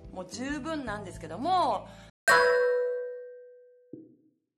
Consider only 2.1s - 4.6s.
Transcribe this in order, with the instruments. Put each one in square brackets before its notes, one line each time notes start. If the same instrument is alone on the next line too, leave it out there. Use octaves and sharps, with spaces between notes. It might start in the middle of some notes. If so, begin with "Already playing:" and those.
[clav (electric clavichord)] B4 C#5 E5 [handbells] G6 A#6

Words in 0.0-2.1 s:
う、もう十分なんですけども、